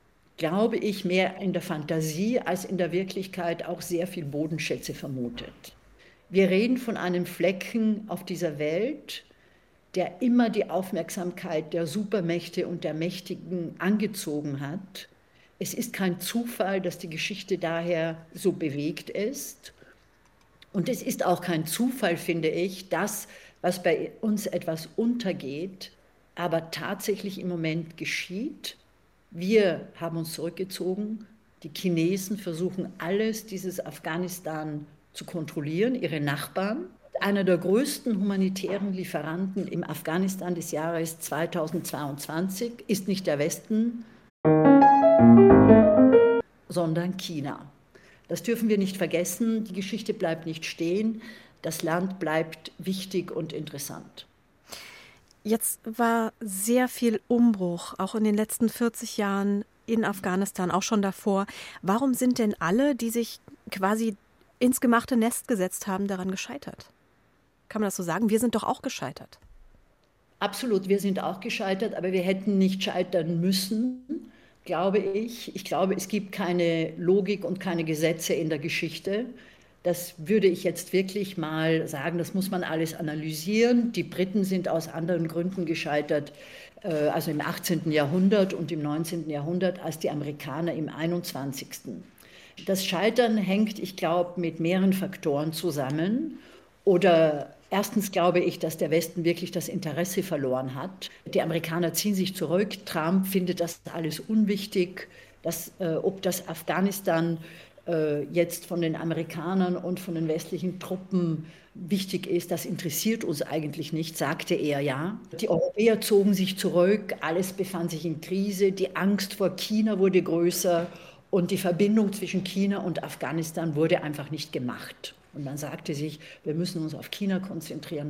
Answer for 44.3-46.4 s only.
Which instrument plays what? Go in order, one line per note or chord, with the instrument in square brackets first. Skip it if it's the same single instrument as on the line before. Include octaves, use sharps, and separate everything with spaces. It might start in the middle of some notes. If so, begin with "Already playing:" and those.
[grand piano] D#3
C#4
G#5
E5
A#2
G4
G#1
A3
D#5
C4
A#4